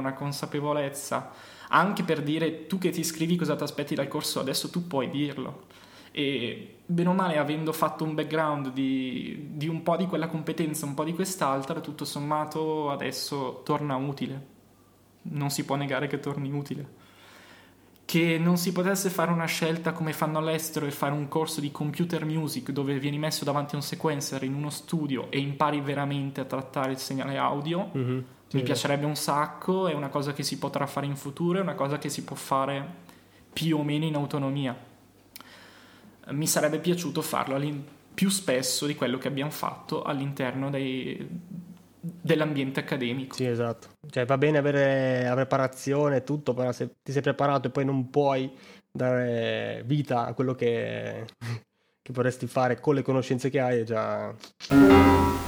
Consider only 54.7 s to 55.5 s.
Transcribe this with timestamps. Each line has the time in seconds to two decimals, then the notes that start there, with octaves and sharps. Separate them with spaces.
54.71 C#3
54.80 G3
54.90 F2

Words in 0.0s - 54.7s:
una consapevolezza anche per dire tu che ti iscrivi cosa ti aspetti dal corso, adesso tu puoi dirlo e bene o male avendo fatto un background di, di, un po' di quella competenza, un po' di quest'altra, tutto sommato adesso torna utile. Non si può negare che torni utile. Che non si potesse fare una scelta come fanno all'estero e fare un corso di computer music dove vieni messo davanti a un sequencer in uno studio e impari veramente a trattare il segnale audio. Mm-hmm, sì. Mi piacerebbe un sacco, è una cosa che si potrà fare in futuro, è una cosa che si può fare più o meno in autonomia mi sarebbe piaciuto farlo più spesso di quello che abbiamo fatto all'interno dei, dell'ambiente accademico. Sì, esatto. Cioè, va bene avere la preparazione e tutto, però se ti sei preparato e poi non puoi dare vita a quello che, che vorresti fare con le conoscenze che hai, è già,